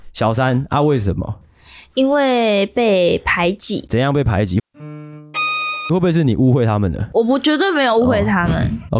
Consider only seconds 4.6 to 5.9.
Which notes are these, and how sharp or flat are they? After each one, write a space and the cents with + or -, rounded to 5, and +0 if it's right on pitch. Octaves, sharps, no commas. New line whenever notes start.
D3 +40
D#6 -5